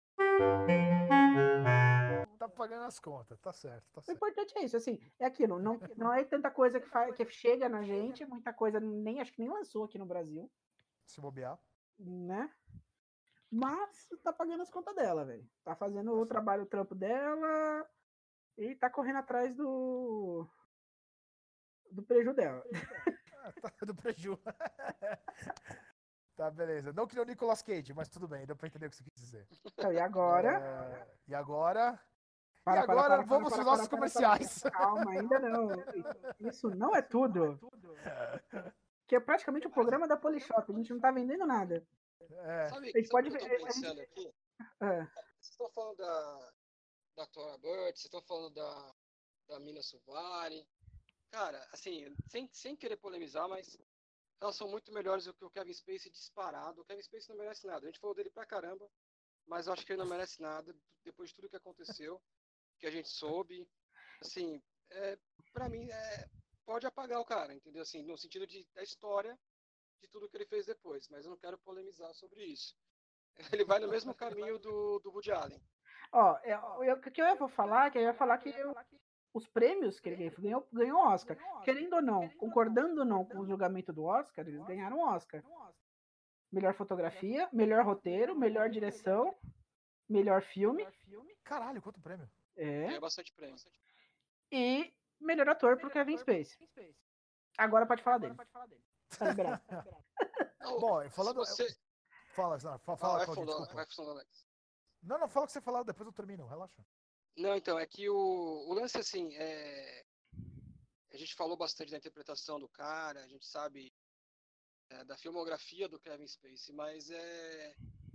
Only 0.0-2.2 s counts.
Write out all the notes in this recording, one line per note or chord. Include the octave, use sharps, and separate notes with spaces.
G4
G2
F3
F3
C#4
C#3
B2
G2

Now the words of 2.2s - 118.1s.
Tá pagando as contas, tá certo, tá O certo. importante é isso, assim, é aquilo, não, não é tanta coisa que, fa- que chega na gente, muita coisa nem acho que nem lançou aqui no Brasil, Se bobear. né? Mas tá pagando as contas dela, velho. Tá fazendo o trabalho, o trampo dela e tá correndo atrás do do preju dela. Ah, tá do preju. tá, beleza. Não que nem o Nicolas Cage, mas tudo bem, deu pra entender o que você quis dizer. Então, e agora? É, E agora? Para, e para, agora para, vamos para, pros para, nossos para, para, comerciais. para. Calma, ainda não. Isso não é tudo. Que é praticamente o programa da Polishop. A gente não tá vendendo nada. É, Sabe, A gente sabe pode o que eu ver- tô a gente- pensando aqui? É. Vocês estão falando da, da Tora Burt, vocês estão falando da, da Mina Suvari. Cara, assim, sem, sem querer polemizar, mas elas são muito melhores do que o Kevin Spacey disparado. O Kevin Spacey não merece nada. A gente falou dele pra caramba, mas eu acho que ele não merece nada depois de tudo que aconteceu, que a gente soube. Assim, é, pra mim, é, pode apagar o cara, entendeu? Assim, no sentido de, da história de tudo que ele fez depois, mas eu não quero polemizar sobre isso. ele vai no mesmo caminho do, do Woody Allen. Ó, é, eu- o que eu ia falar, que eu ia falar que eu- os prêmios que ele ganhou, ganhou Oscar. Querendo ou não, concordando ou não com o julgamento do Oscar, eles ganharam Oscar. Melhor fotografia, melhor roteiro, melhor direção, melhor filme Caralho, quanto prêmio. é, Ganha bastante prêmio. e melhor ator pro Kevin Spacey. Agora pode falar dele. Tá liberado. Não, Bom, se falando. você... Fala, Zara, fa- Ah, fala, vai Claudinho, fundando, desculpa. vai fundando, Alex. Não, não, fala o que você falar, depois eu termino, relaxa. Não, então, é que o, o lance, assim, é... a gente falou bastante da interpretação do cara, a gente sabe é, da filmografia do Kevin Spacey, mas é,